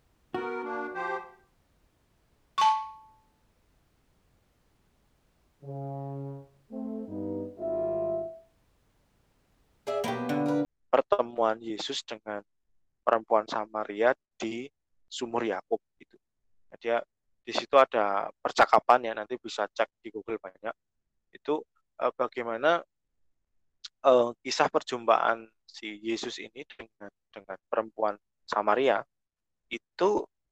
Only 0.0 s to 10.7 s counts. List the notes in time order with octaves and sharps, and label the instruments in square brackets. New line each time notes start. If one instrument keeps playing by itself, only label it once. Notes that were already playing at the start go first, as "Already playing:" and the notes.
[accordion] B3 A#4 [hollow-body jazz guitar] F#4
[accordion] A#3 D4
F3 G4 C5
[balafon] A5 C#6
[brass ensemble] C#3
A3 C4
G2 B3 D#4
G#1 G3 F4 E5
[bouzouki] G#4 D5 E5
[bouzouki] B2 F#3 B3 [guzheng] A#3 G4
[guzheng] D3
[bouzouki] A#4 B4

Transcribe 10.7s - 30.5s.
pertemuan Yesus dengan perempuan Samaria di sumur Yakub itu nah, dia di situ ada percakapan ya nanti bisa cek di Google banyak. Itu uh, bagaimana uh, kisah perjumpaan si Yesus ini dengan dengan perempuan Samaria itu